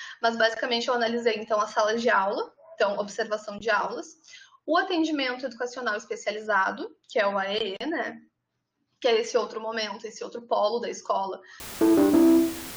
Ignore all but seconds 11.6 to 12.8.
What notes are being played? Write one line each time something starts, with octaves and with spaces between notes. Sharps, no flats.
E4 A4
D4 G4
C4 E4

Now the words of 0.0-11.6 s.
mas basicamente eu analisei então a sala de aula, então observação de aulas o atendimento educacional especializado, que é o AEE, né? Que é esse outro momento, esse outro polo da escola,